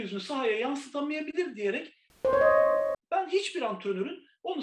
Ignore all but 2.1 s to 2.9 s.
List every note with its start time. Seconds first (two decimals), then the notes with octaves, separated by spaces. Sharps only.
2.25 C5
2.33 C#5
2.41 D#5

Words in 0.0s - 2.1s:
yüzünü sahaya yansıtamayabilir diyerek